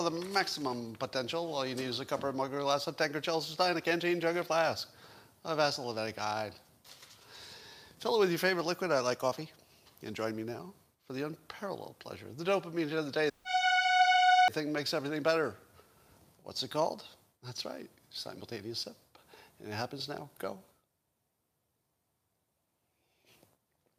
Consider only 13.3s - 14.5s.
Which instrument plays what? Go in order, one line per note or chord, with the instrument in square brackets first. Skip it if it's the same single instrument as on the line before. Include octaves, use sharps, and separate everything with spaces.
[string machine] F#5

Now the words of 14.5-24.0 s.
thing makes everything better. What's it called? That's right, simultaneous sip. And it happens now. Go.